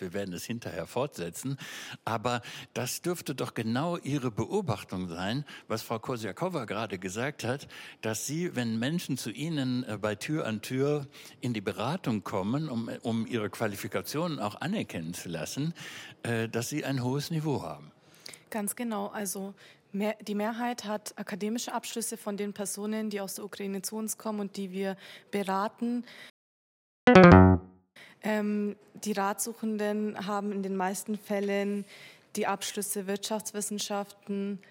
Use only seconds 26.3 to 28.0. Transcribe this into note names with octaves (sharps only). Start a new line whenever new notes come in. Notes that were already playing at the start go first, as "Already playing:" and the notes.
B3
F#3
F3
F#2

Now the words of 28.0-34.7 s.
Ähm, die Ratsuchenden haben in den meisten Fällen die Abschlüsse Wirtschaftswissenschaften,